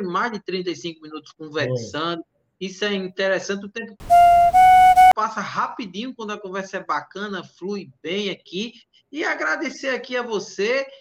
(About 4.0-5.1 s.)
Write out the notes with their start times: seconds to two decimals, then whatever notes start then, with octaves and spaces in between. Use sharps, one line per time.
4.10 F5
4.53 F#5
4.96 F#5